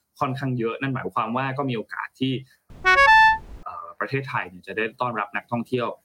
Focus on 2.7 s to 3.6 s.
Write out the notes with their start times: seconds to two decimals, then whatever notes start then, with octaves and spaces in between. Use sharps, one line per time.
2.85 F#4
2.96 C#5
3.07 A5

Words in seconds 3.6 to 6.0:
ประเทศไทยเนี่ยจะได้ต้อนรับนักท่องเที่ยว